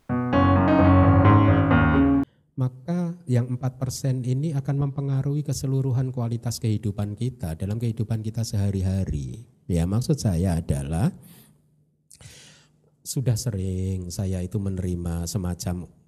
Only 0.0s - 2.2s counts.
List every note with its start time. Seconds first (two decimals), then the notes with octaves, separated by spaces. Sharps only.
0.09 B2
0.33 F#1 C#4
0.55 F#2
0.68 D#4
0.79 F#1
0.85 C#4
1.02 G#1
1.25 G#2
1.48 G#1
1.71 D#2
1.94 C#3